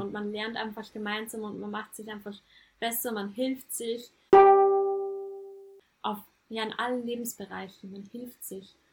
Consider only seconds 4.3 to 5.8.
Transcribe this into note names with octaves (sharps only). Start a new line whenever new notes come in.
G4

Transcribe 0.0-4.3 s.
und man lernt einfach gemeinsam und man macht sich einfach besser, man hilft sich